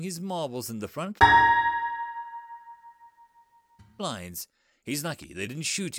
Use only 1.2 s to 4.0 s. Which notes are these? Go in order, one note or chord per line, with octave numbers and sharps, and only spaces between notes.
A#5 G#6 A#6